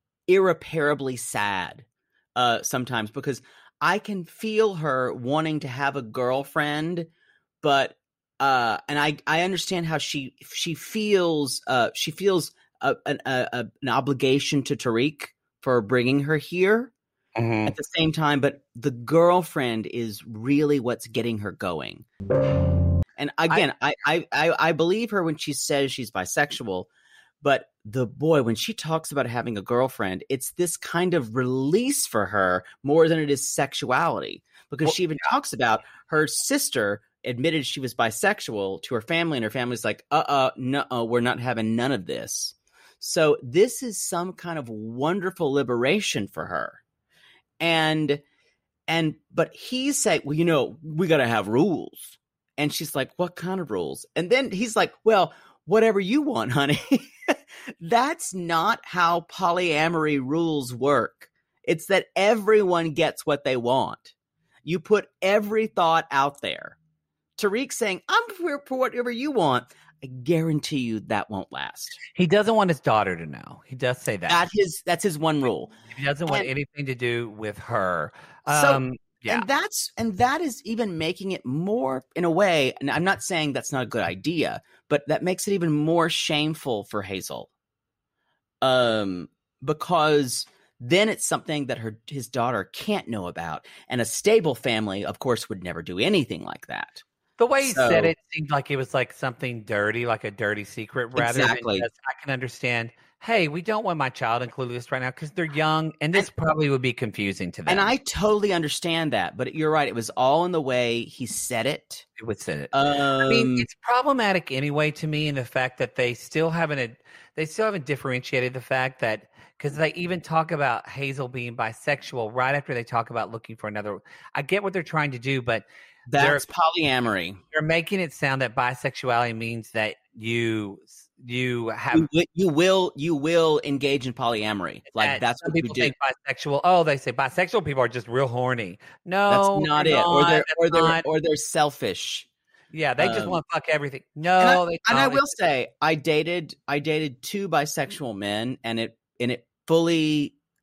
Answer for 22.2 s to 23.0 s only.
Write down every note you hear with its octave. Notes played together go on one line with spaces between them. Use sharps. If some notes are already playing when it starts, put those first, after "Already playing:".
Already playing: G2
C#3 C5 D5
F2
F2